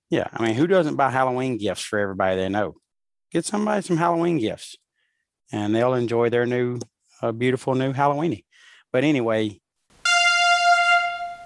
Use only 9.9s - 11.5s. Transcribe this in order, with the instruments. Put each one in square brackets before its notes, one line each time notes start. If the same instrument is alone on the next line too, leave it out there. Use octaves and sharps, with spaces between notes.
[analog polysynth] F5